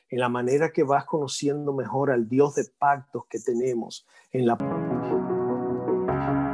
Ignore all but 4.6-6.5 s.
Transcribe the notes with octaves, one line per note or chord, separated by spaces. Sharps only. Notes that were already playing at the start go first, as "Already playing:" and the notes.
Already playing: C#3 E3 G#3 C#4
E3
B2
F#3
F#4
B3
B2
F#3
C#2
C#3